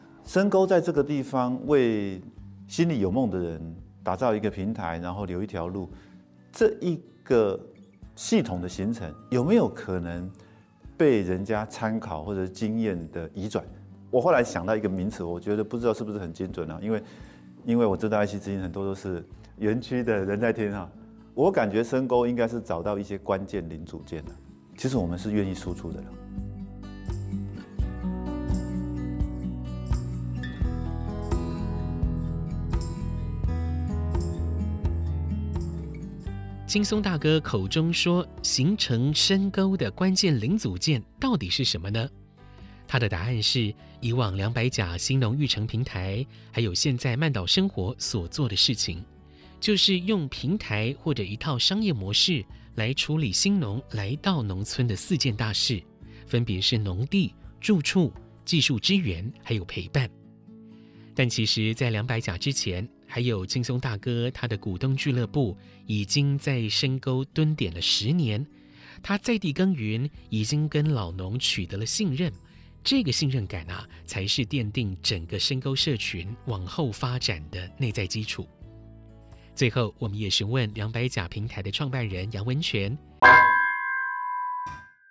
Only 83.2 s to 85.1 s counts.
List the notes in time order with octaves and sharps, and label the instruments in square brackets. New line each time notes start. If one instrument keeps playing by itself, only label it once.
[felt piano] B5 C6 G6 G#6 C7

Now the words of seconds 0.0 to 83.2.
深沟在这个地方为心里有梦的人打造一个平台，然后留一条路。这一个系统的形成有没有可能被人家参考或者经验的移转？我后来想到一个名词，我觉得不知道是不是很精准啊？因为因为我知道爱惜之音很多都是园区的人在听哈，我感觉深沟应该是找到一些关键零组件的。其实我们是愿意输出的了。劲松大哥口中说，形成深沟的关键零组件到底是什么呢？他的答案是以往两百甲兴农育成平台，还有现在曼岛生活所做的事情，就是用平台或者一套商业模式来处理新农来到农村的四件大事，分别是农地、住处、技术支援，还有陪伴。但其实，在两百甲之前，还有劲松大哥，他的股东俱乐部已经在深沟蹲点了十年。他在地耕耘，已经跟老农取得了信任。这个信任感啊，才是奠定整个深沟社群往后发展的内在基础。最后，我们也询问两百甲平台的创办人杨文全，